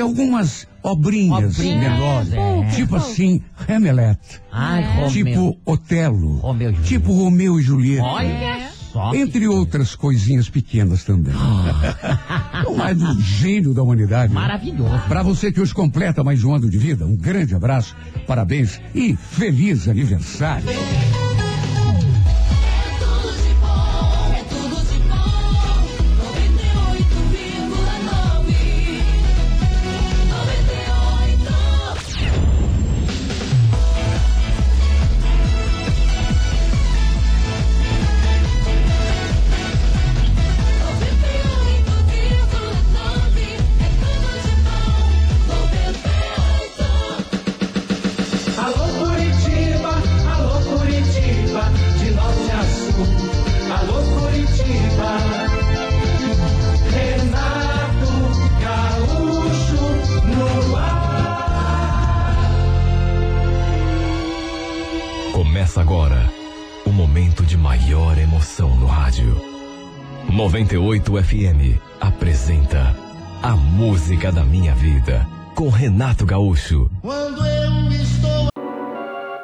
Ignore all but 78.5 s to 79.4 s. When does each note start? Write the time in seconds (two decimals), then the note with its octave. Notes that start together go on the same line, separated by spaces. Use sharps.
78.56 A#3 C#4 D4 F#4 B4
78.95 G4 C#5 F5